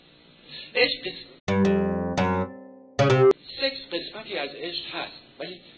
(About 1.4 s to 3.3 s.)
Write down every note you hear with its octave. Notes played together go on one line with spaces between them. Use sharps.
G2
F2
F#2
C#3
C3